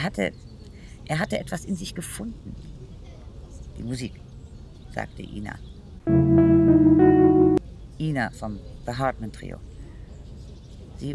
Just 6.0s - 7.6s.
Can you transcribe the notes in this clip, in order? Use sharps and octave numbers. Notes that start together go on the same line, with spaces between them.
E2 C#3 F#3 A3 E4
E4
D#4
F#4